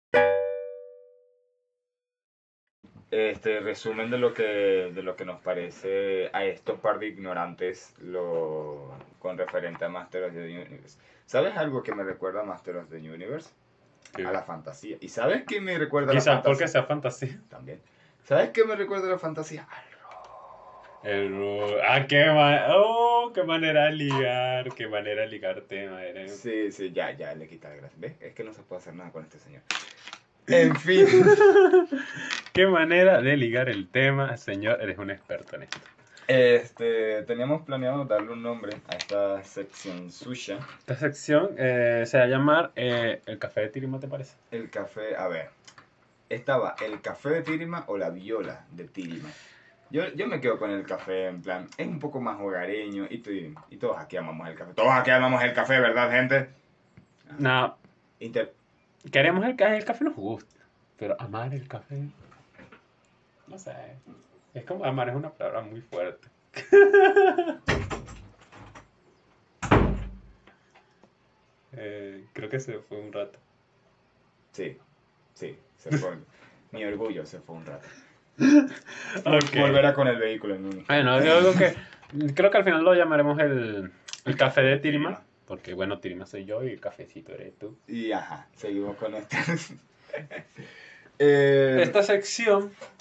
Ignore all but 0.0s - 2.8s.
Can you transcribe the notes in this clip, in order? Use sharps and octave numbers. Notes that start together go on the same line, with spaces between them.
B4 D5 G#5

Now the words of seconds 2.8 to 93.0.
Este resumen de lo que de lo que nos parece a estos par de ignorantes lo con referente a Master of the Universe. ¿Sabes algo que me recuerda a Master of the Universe? A la fantasía. ¿Y sabes qué me recuerda a la Quizás fantasía? porque sea fantasía. También. ¿Sabes qué me recuerda a la fantasía? Al El ro- ah, qué, ma- oh, qué manera de ligar, qué manera de ligar tema. eres. Sí, sí, ya, ya le quita la gracia. ¿Ves? Es que no se puede hacer nada con este señor. En fin. Qué manera de ligar el tema, señor, eres un experto en esto. Este, teníamos planeado darle un nombre a esta sección suya. Esta sección eh, se va a llamar eh, El Café de Tirima, ¿te parece? El café, a ver. Estaba el café de Tirima o la viola de Tirima. Yo, yo me quedo con el café, en plan, es un poco más hogareño y, tu- y todos aquí amamos el café. Todos aquí amamos el café, ¿verdad, gente? No, Inter- queremos el café, el café nos gusta, pero amar el café, no sé, es como amar es una palabra muy fuerte. Eh, creo que se fue un rato. Sí, sí, se fue. Mi orgullo se fue un rato. Ok. Volverá con el vehículo en un... Bueno, yo digo que creo que al final lo llamaremos el, el café de Tirima, porque bueno, Tirima soy yo y el cafecito eres tú. Y ajá, seguimos con esto. eh, Esta sección